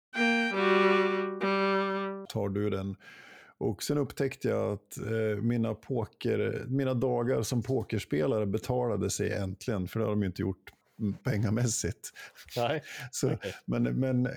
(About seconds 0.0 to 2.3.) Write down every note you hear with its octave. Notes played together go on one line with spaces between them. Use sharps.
A#3 G5
G3 F#4
G3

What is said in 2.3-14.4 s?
tar du den. Och sen upptäckte jag att eh, mina, poker, mina dagar som pokerspelare betalade sig äntligen, för det har de ju inte gjort pengamässigt. Nej, Så, Okej. men, men